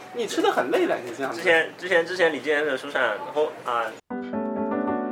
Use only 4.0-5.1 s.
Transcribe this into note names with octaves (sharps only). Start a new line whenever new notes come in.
G3 B3
A3 C#4
A3 C#4
B3 D4
D4 F#4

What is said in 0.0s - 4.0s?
你吃的很累的，你这样子。之前之前之前李健的书上，然后啊、